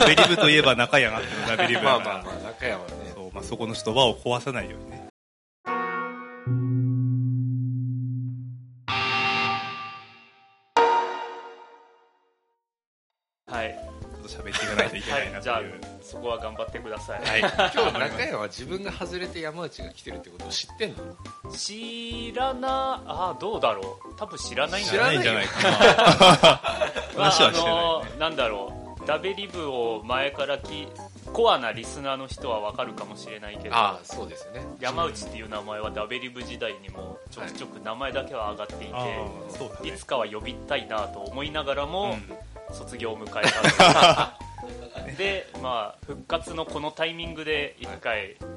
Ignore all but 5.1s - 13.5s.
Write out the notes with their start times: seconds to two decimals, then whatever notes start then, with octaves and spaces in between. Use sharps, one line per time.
5.66 F3 B3 F#4 A#4
6.47 B2 C4
8.89 A#2 G4
10.77 F#4 A#4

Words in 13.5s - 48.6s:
はい、ちょっと喋っていかないといけないなはい、じゃあという、そこは頑張ってください、はい、今日中山は自分が外れて山内が来てるってことを知ってんの？知らなあどうだろう。多分知らないん知じゃないかな。ま あ話はしてない、ねあのなんだろう。ダベリブを前からきコアなリスナーの人はわかるかもしれないけどああそうですよね。山内っていう名前はダベリブ時代にもちょくちょく名前だけは上がっていて、ああそうだね。いつかは呼びたいなと思いながらも、うん。卒業を迎えたで、まあ、復活のこのタイミングで一回、